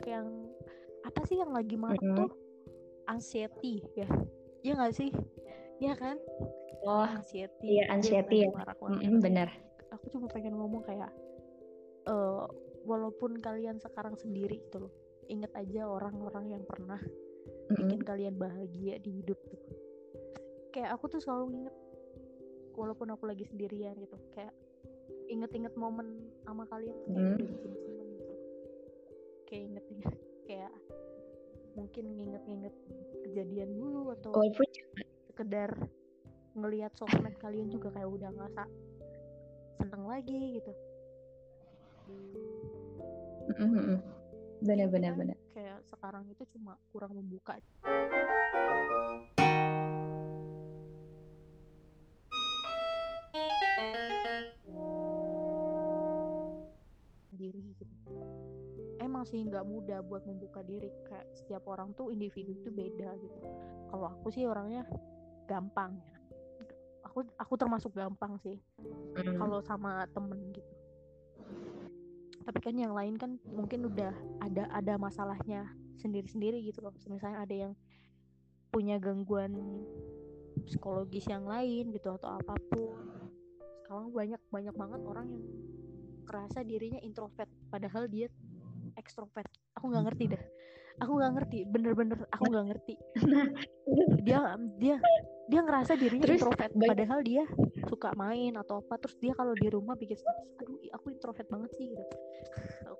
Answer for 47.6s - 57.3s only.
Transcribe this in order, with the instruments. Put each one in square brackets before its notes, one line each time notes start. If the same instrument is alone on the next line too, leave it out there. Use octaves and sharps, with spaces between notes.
[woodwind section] C#3 A#3 G4 A4
C4 C#4 D#4 F4 A#4 C5
A4 F5 G5 A#5
A#3 C#4 F4 G4 A#4 B4
D2 D3 C5 F5 A#5 D#6
A#2 D#6
[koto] D#3 G3 F#4 D#5
[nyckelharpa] D#6
E5
[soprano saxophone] D#4
G#5
G4
A3
A#3
G#4
A#3
[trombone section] F3 G3 D#4